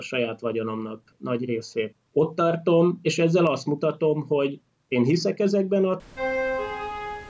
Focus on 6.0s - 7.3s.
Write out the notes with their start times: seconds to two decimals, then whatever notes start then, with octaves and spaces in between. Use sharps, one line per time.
6.17 C4 C5
6.59 G#4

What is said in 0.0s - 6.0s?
saját vagyonomnak nagy részét ott tartom, és ezzel azt mutatom, hogy én hiszek ezekben a